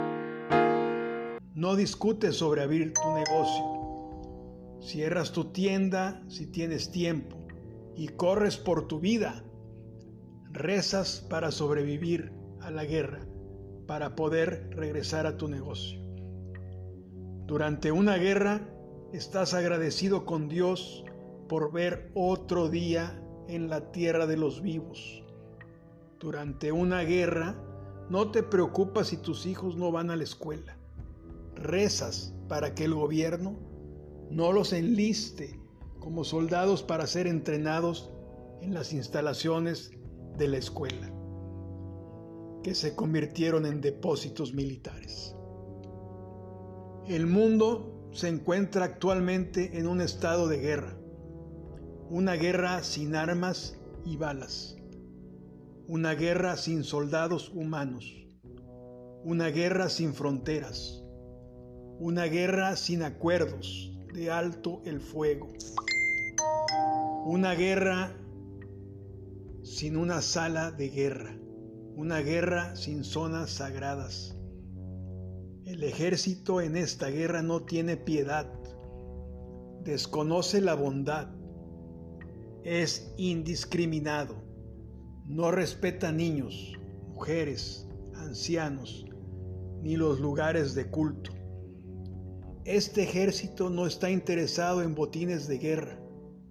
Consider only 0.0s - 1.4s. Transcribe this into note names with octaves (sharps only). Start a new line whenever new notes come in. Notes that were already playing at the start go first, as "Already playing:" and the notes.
Already playing: D#3 A#3 F4 G#4
D#3 A#3 F4 G#4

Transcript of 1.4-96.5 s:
no discutes sobre abrir tu negocio Cierras tu tienda si tienes tiempo y corres por tu vida. Rezas para sobrevivir a la guerra, para poder regresar a tu negocio. Durante una guerra estás agradecido con Dios por ver otro día en la tierra de los vivos. Durante una guerra no te preocupas si tus hijos no van a la escuela. Rezas para que el gobierno no los enliste como soldados para ser entrenados en las instalaciones de la escuela, que se convirtieron en depósitos militares. El mundo se encuentra actualmente en un estado de guerra, una guerra sin armas y balas, una guerra sin soldados humanos, una guerra sin fronteras, una guerra sin acuerdos, de alto el fuego. Una guerra sin una sala de guerra. Una guerra sin zonas sagradas. El ejército en esta guerra no tiene piedad. Desconoce la bondad. Es indiscriminado. No respeta niños, mujeres, ancianos, ni los lugares de culto. Este ejército no está interesado en botines de guerra,